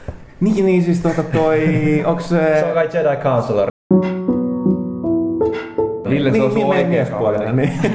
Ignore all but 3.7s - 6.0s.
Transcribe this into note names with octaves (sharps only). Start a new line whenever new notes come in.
F#3
B3
F#3
E4
A4
A4